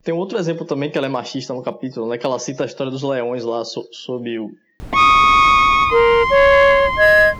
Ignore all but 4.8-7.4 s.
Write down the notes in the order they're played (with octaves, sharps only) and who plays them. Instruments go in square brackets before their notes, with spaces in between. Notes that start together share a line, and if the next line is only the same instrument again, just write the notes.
[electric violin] C#6 D#6
[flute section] A#4 [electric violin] C6
[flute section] C#5
D#5 G#6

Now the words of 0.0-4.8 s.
Tem outro exemplo também que ela é machista no capítulo, né? Que ela cita a história dos leões lá so, sobre o,